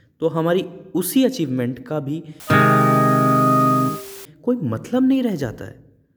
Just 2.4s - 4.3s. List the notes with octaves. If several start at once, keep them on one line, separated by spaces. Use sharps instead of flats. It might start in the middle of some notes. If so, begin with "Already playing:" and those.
C3 D#3 G#3 D#5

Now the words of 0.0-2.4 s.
तो हमारी उसी अचीवमेंट का भी